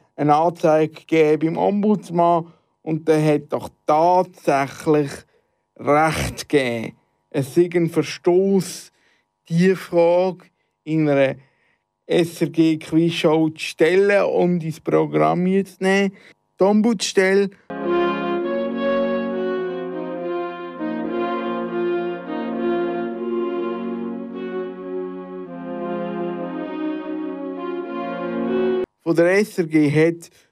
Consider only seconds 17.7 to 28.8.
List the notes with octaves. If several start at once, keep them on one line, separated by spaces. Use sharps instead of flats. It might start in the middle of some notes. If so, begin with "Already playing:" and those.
Already playing: F3 G#3 C#4
F4
F#3 A#3 C#4 C#5
C#5
F#4
F3 C4
D#4
F4
F3 A#3 C#4 D#4
F4
F4
F3 A#3 C#4
D#4
F4
F#3 A#3 C#4 F4
F#3 C#4 F#4
F3 G#3 C4
F4
D#4
F#3 C#4
F4
F3 A#3 C#4 F4
F#4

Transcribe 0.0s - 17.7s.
eine Anzeige gegeben beim Ombudsmann und der hat doch tatsächlich Recht gegeben. Es sei ein Verstoß, diese Frage in einer SRG-Quizshow zu stellen und ins Programm zu nehmen. Die Ombudsstelle